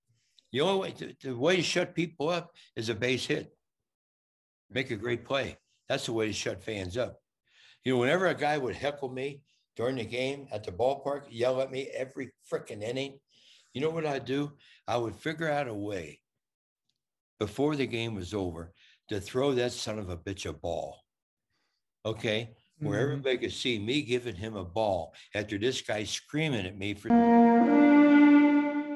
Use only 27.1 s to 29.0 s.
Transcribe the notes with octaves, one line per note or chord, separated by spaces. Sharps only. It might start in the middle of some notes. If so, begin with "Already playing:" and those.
Already playing: A#3
D4